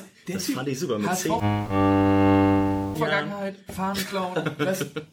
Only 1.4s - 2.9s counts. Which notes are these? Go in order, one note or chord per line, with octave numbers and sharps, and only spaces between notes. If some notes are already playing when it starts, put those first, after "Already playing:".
Already playing: G#2
G2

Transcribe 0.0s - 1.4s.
Der das Typ, fand ich super. Mit zehn Jahren.